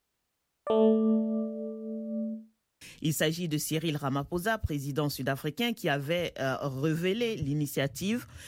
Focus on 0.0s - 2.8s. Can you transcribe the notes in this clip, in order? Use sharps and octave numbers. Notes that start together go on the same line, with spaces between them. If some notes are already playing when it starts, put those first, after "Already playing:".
A3 D5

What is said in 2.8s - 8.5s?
Il s'agit de Cyril Ramaphosa, président sud-africain, qui avait euh, révélé l'initiative.